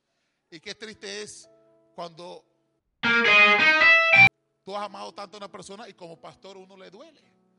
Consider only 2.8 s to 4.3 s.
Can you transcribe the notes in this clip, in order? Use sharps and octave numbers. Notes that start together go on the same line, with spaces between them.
A#3
G#4 D#5
D#4
E5
B1 G5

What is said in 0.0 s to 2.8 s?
Y qué triste es cuando